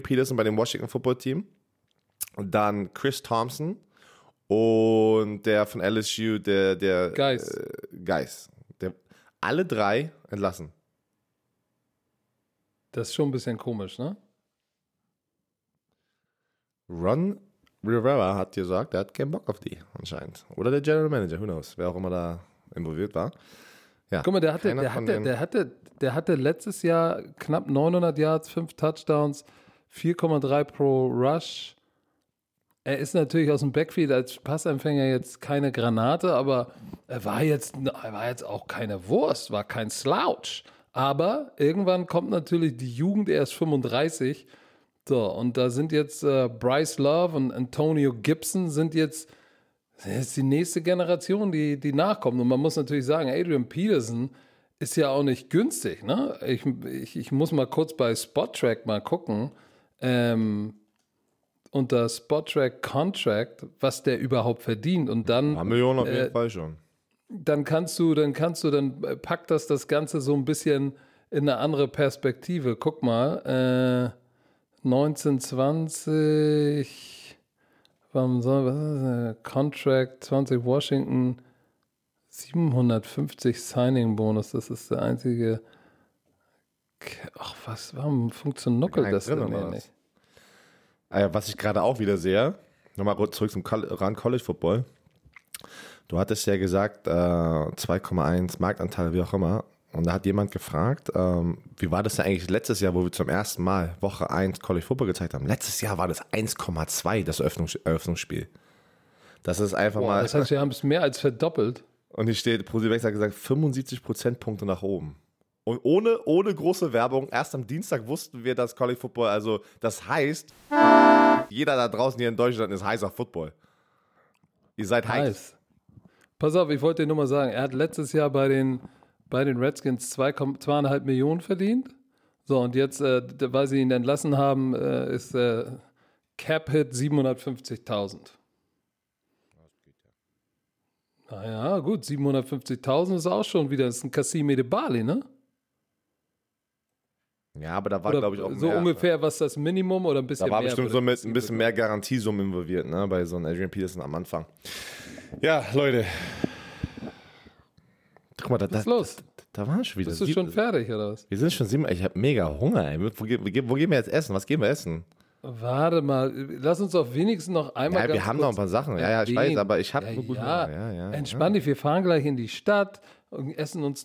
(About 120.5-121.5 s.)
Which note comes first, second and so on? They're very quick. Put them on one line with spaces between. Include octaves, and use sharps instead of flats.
D4 E4 A#3 C3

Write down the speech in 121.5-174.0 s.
jeder da draußen hier in Deutschland ist heiß auf Football. Ihr seid heiß. Nice. Pass auf, ich wollte dir nur mal sagen, er hat letztes Jahr bei den, bei den Redskins 2,5 2,5 Millionen verdient. So, und jetzt, äh, weil sie ihn entlassen haben, äh, ist äh, Cap-Hit 750.000. Naja, gut, 750.000 ist auch schon wieder, ist ein Cassime de Bali, ne? Ja, aber da war, glaube ich, auch so mehr. ungefähr, was das Minimum oder ein bisschen Da war mehr. bestimmt so mit ein bisschen mehr Garantiesummen involviert, ne, bei so einem Adrian Peterson am Anfang. Ja, Leute. Guck mal, da, Was da, ist los? da waren schon wieder. Bist du schon fertig, oder was? wir sind schon sieben. Ich habe mega Hunger, ey. Wo, wo, wo gehen wir jetzt essen? Was gehen wir essen? Warte mal, lass uns doch wenigstens noch einmal. Ja, wir haben noch ein paar Sachen. Ja, ja, ich weiß, aber ich habe ja, nur ja. Ja, ja. Entspann dich, wir fahren gleich in die Stadt und essen uns